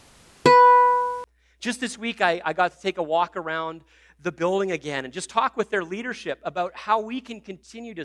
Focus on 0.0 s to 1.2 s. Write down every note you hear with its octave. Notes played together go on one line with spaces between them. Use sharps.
B4